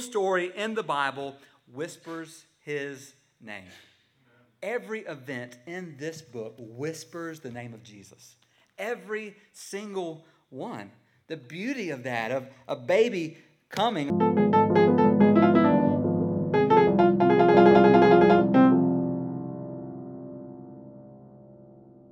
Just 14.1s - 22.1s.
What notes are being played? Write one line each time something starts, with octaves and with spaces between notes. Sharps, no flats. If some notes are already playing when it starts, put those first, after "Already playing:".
Already playing: G#2 F3
B3 A4
G#1 G#4
G#2 A4
F3
G#4
B3
A4
G#1
G#2 G#4
F3 E4
F4
B3 E4
D4
G#1
G#2
F3
B3
G#1
C3 G#4
F3 A4
G#4
C2
F4
C2
C3 F4
G#4
F3 F4
G#4
C2 F4
G#4
C2 F4
C3 G#4
F4
F3 G#4
F4
C2 G#4
F4
C2
C3 C4
F3